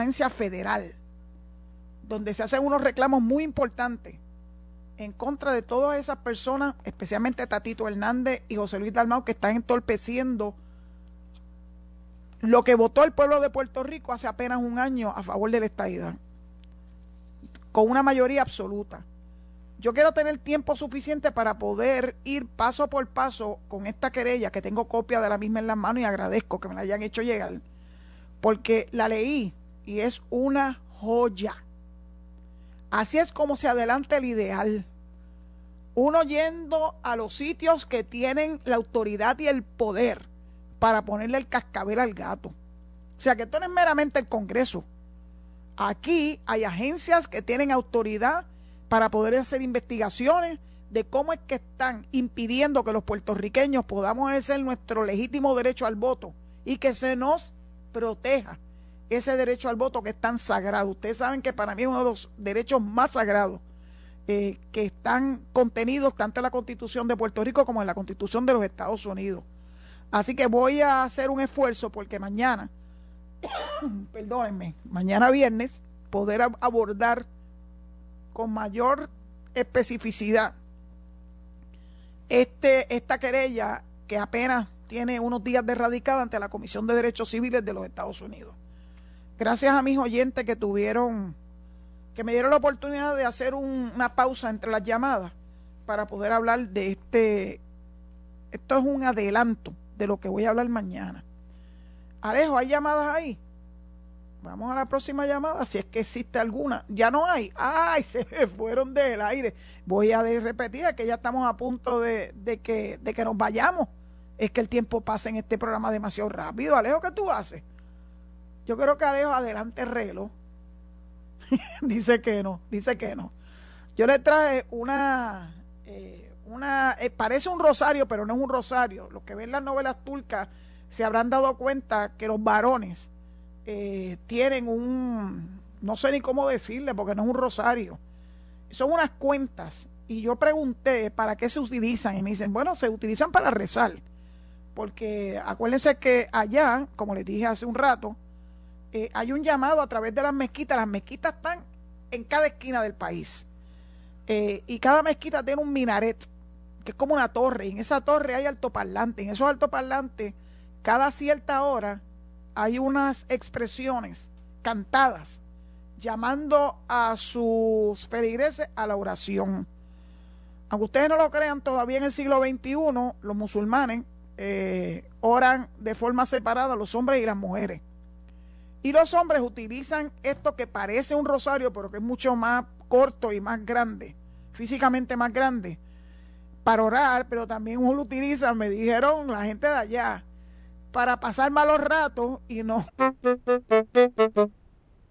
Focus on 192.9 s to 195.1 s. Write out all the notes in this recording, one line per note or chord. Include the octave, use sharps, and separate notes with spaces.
C4
B3
B3
A3
B3
A3
G#3